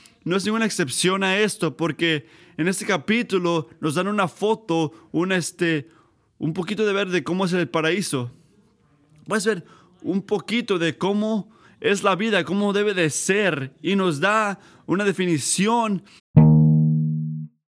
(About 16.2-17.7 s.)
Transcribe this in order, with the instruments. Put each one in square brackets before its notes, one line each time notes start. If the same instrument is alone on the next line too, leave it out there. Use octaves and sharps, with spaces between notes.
[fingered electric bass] D#3 A#3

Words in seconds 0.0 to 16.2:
no es ninguna excepción a esto, porque en este capítulo nos dan una foto, un, este, un poquito de ver de cómo es el paraíso. Puedes ver un poquito de cómo es la vida, cómo debe de ser, y nos da una definición,